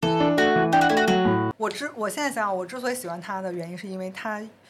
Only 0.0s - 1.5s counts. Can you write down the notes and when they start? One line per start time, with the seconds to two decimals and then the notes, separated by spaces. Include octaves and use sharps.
0.03 E3 A4
0.20 D4
0.37 A3 F#4
0.56 E3
0.73 D4 G4
0.81 F#4
0.89 A3 E4
0.97 F#4
1.08 F#3 F#4
1.25 A2